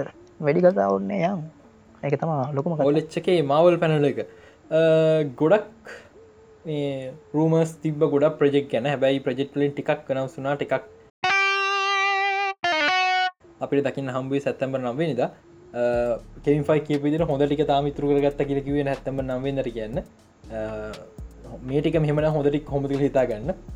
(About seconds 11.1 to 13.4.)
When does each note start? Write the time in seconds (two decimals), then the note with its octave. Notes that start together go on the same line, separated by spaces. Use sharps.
11.24 F#4
11.30 G4
12.64 F4
12.72 D#4
12.80 D4
12.88 F#4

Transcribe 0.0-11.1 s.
වැඩි කතාවන්න යම්. එක තම ලොකම හෝලෙච්චකේ මවල් පැනල එක ගොඩක් රූමස් තිබ ගොඩ ප්‍රජෙක් ගැන. හැබැයි ප්‍රජෙක්්ලින් ටිකක් කනව සුනා ටිකක්